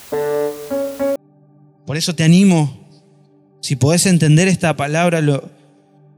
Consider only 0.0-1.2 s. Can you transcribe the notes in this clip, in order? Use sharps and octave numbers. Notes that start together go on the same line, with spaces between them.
D3 D4
C#4
C#4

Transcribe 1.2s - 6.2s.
Por eso te animo, si podés entender esta palabra, lo,